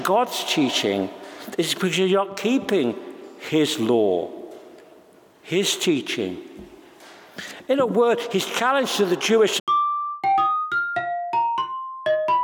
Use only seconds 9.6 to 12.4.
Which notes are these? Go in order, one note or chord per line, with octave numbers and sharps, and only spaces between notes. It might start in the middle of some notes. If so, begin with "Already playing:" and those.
D6
G5
D#6
F6
F5
A#5
C6
D#5
B5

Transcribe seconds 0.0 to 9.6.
God's teaching, it's because you're not keeping his law, his teaching. In a word, his challenge to the Jewish